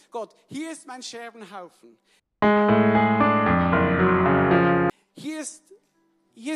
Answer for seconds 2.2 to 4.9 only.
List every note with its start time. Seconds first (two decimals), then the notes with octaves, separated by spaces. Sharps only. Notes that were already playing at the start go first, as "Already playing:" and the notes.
2.42 G#3
2.68 A2
2.95 G#4
3.20 D4
3.46 F2
3.72 F#1
3.99 F#3
4.26 C#3
4.51 F3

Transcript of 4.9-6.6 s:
Hier ist, hier